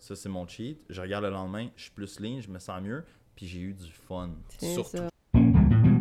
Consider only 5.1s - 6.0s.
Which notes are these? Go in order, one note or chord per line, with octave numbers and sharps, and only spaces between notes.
A#1 A#3 C#4
D#1 C#2 E3 G3
A2
B2 E3 G3 G#3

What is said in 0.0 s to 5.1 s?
Ça, c'est mon cheat. Je regarde le lendemain, je suis plus lean, je me sens mieux, puis j'ai eu du fun. C'est Surtout ça.